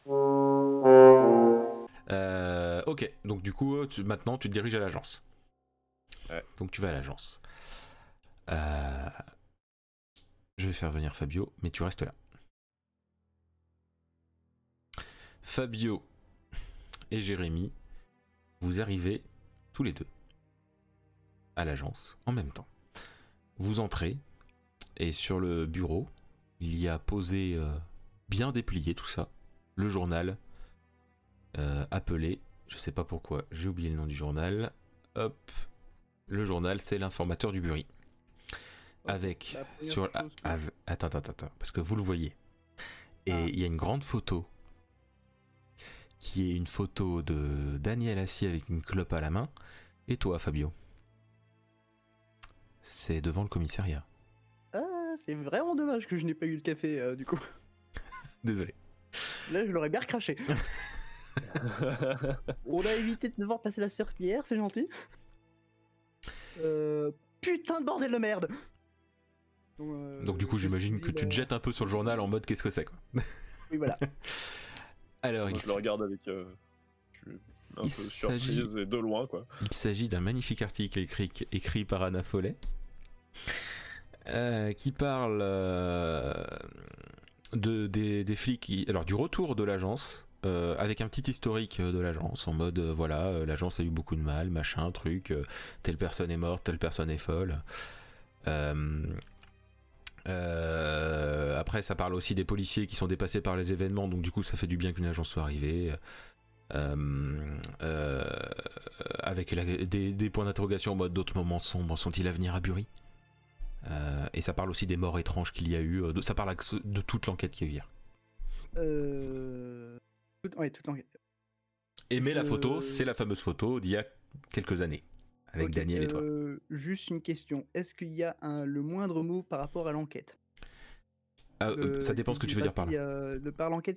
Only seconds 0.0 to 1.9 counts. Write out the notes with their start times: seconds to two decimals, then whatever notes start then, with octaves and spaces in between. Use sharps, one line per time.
0.08 C#3
0.83 C3
1.20 A#2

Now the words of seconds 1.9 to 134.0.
Euh, ok, donc du coup, tu- maintenant tu te diriges à l'agence. Ouais. Donc tu vas à l'agence. Euh, Je vais faire venir Fabio, mais tu restes là. Fabio et Jérémy, vous arrivez tous les deux à l'agence en même temps. Vous entrez et sur le bureau, il y a posé euh, bien déplié tout ça, le journal euh, appelé, je sais pas pourquoi, j'ai oublié le nom du journal. Hop, le journal, c'est l'informateur du Bury. Avec sur attends attends attends parce que vous le voyez. Et Ah. il y a une grande photo qui est une photo de Daniel assis avec une clope à la main et toi Fabio? C'est devant le commissariat. Ah, c'est vraiment dommage que je n'ai pas eu le café euh, du coup. Désolé. Là, je l'aurais bien recraché. On a évité de devoir passer la serpillière, c'est gentil. Euh, putain de bordel de merde. Donc, euh, Donc du coup j'imagine que tu te jettes un peu sur le journal en mode qu'est-ce que c'est quoi. Oui, voilà. Alors Moi, il je le regarde avec. euh, je suis un Il peu s'agit- surprise et de loin, quoi. Il s'agit d'un magnifique article écrit, écrit par Anna Follet euh, qui parle euh, de, des, des flics, qui- alors du retour de l'agence. euh, avec un petit historique de l'agence en mode euh, voilà euh, l'agence a eu beaucoup de mal machin truc euh, telle personne est morte telle personne est folle Euh, après ça parle aussi des policiers qui sont dépassés par les événements donc du coup ça fait du bien qu'une agence soit arrivée. Euh, euh, avec la- des, des points d'interrogation en mode d'autres moments sombres sont-ils à venir à Bury? Et ça parle aussi des morts étranges qu'il y a eu de- ça parle de toute l'enquête qu'il y a eu hier. Euh... tout- Ouais, toute l'enquête. et mais la photo c'est la fameuse photo d'il y a quelques années avec Daniel et toi euh, Juste une question. Est-ce qu'il y a un, le moindre mot par rapport à l'enquête Ah, euh, Euh, ça dépend ce que tu veux dire par là de par l'enquête